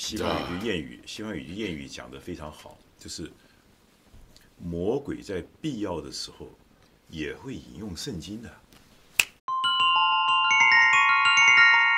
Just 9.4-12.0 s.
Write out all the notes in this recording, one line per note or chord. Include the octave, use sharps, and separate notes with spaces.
C6
F6 F#7
C6 F7
A5
A5
C6 F7
F6
C#7
A#5 C7
A#6
A#5
C7
C#6 D#7
F6
F6 F7
A#5 C#7
C7
F6 A#6
A#5